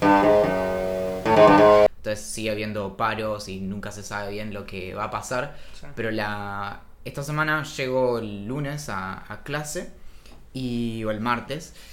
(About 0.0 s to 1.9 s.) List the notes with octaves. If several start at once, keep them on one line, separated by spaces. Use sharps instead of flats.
G2
G#2
F#2
A2
G#2
G2
G#2